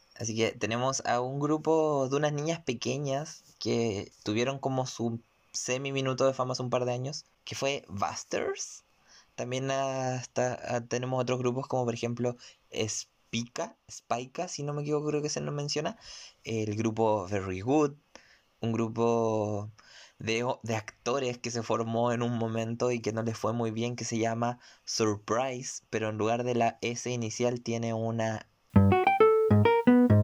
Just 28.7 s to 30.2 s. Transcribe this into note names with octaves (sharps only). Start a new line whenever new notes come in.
G2
F#4
G5
A4
G#2
A#4
B3
G#2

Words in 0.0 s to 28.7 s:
Así que tenemos a un grupo de unas niñas pequeñas que tuvieron como su semi minuto de fama hace un par de años, que fue Busters. También hasta, tenemos otros grupos como por ejemplo Spica, Spica, si no me equivoco, creo que se nos menciona. El grupo Very Good, un grupo de, de, actores que se formó en un momento y que no les fue muy bien, que se llama Surprise, pero en lugar de la S inicial tiene una